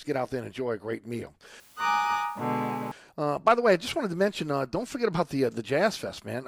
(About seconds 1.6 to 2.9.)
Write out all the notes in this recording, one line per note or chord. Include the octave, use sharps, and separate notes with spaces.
G#5 A#5 D6 D#6 F#6
B2 D3 G#3